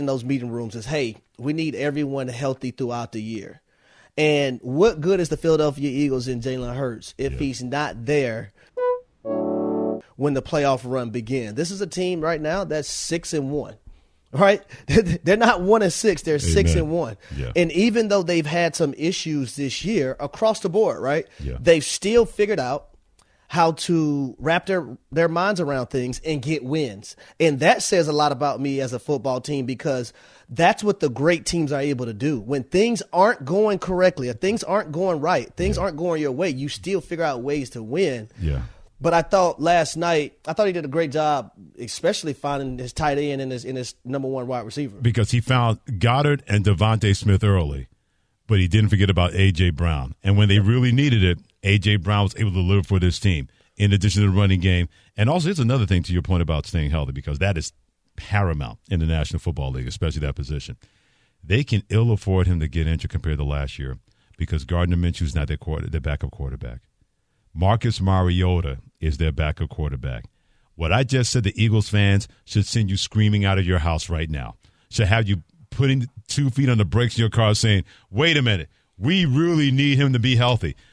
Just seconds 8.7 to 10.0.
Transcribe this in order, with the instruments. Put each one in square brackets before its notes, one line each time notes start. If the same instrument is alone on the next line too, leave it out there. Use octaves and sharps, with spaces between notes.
[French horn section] B4
A2 F#3 A3 D4 C#5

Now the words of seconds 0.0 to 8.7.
in those meeting rooms, is hey, we need everyone healthy throughout the year. And what good is the Philadelphia Eagles and Jalen Hurts if he's not there